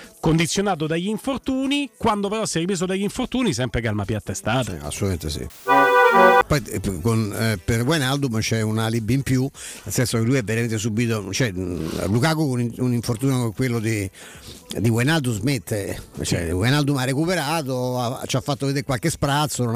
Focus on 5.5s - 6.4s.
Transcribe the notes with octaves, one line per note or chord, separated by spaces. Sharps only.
C#3 G4 B4
G4
A#4
F#3 A#3 G4 B4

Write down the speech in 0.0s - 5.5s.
condizionato dagli infortuni, quando però si è ripreso dagli infortuni, sempre calma piatta estate. Sì, assolutamente sì.